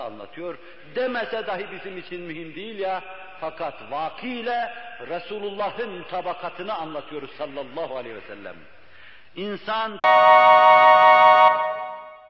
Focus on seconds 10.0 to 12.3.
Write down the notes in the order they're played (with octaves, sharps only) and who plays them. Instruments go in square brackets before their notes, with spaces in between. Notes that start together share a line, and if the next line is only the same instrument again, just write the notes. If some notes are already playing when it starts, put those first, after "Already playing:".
[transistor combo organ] D#5 F#5 A#5 C#6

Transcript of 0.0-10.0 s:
anlatıyor. Demese dahi bizim için mühim değil ya. Fakat vakiyle Resulullah'ın tabakatını anlatıyoruz sallallahu aleyhi ve sellem. İnsan